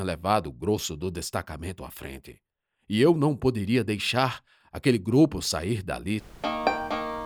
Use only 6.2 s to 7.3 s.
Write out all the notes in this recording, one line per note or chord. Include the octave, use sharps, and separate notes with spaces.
D#3 A#3
G5
D#3 A#3